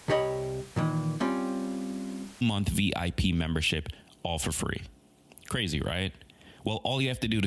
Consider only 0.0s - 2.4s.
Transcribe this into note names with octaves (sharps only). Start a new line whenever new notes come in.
C2 C3 G4 C#5 D#5 B5
A#2 D#3 E3
G3 C4 C#4 F4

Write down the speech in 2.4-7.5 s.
month VIP membership all for free? Crazy, right? Well, all you have to do to